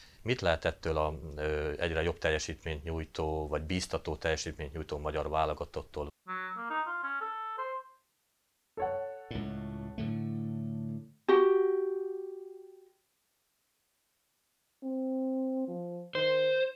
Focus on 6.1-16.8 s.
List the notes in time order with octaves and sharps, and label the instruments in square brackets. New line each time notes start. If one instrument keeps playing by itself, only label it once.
[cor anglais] F#3
A#3
D#4
F4
C#4
A4
C5
[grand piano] A4 C#5 F#5
[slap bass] C#2 A2
A2 D3 A3
[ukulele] F#4 G4
[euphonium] C4
F3
[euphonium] D#3 [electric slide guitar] C5